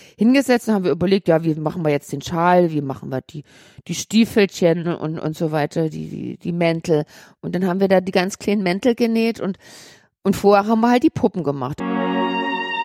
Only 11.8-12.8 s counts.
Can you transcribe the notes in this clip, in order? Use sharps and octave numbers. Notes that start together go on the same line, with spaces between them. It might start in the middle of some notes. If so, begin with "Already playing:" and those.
Already playing: F#3 A#3 C#4
A#5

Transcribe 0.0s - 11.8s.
Hingesetzt und haben wir überlegt, ja, wie machen wir jetzt den Schal, wie machen wir die, die Stiefelchen und, und so weiter, die, die, die Mäntel. Und dann haben wir da die ganz kleinen Mäntel genäht und und vorher haben wir halt die Puppen gemacht.